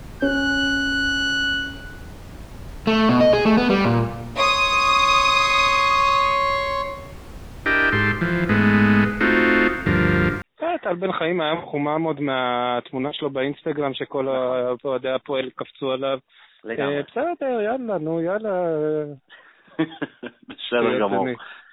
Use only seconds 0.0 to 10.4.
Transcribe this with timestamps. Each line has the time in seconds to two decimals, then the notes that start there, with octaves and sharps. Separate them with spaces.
0.22 C#4 F#6
2.87 A3
3.09 B2
3.21 D#5
3.33 G#4
3.46 A3
3.57 B3
3.70 G3
3.85 A#2
4.38 C#5 C6 C#6 D#6
7.66 D4 E4 G4 A#4 D#5 G5
7.92 G#2 G4 A4 C6
8.21 E3 F3
8.49 G#2 G#3 A3 B3
9.21 A3 C4 D#4 F4 F#4
9.86 D2 G2 F3 A#4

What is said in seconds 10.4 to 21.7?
כן, טל בן חיים היה מחומם עוד מהתמונה שלו באינסטגרם, שכל. אוהדי הפועל קפצו עליו. לגמרי. אה, בסדר, יאללה, נו, יאללה. בסדר גמור.